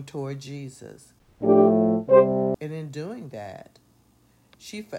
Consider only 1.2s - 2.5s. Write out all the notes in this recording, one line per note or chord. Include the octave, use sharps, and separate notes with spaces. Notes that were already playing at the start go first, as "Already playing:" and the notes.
A2 F3 A3 D4 G4
C3 G3 G4 C5